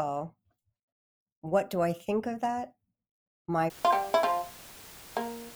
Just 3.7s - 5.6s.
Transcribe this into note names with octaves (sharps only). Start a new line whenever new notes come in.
F4
G3 G4
E4
F3 F4
A#3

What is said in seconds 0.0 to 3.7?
all, what do I think of that? My